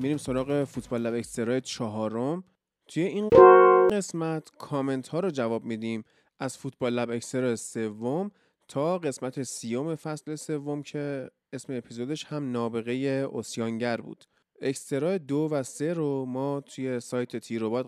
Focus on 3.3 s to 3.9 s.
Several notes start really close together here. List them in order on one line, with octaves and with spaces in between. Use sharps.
A#4 C5 F#4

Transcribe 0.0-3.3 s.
میریم سراغ فوتبال لب extra ی چهارم. توی این